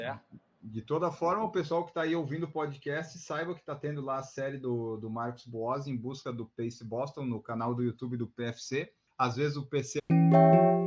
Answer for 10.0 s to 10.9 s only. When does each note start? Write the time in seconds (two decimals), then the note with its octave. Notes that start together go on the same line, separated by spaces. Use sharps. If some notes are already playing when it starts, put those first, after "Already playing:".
10.10 E3 C#4
10.32 G4 C#5 E5 G5
10.53 F3 G4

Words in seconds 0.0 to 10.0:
é. De toda forma, o pessoal que está aí ouvindo o podcast saiba que está tendo lá a série do, do Marcos Boas em busca do Pace Boston no canal do YouTube do PFC. Às vezes o PC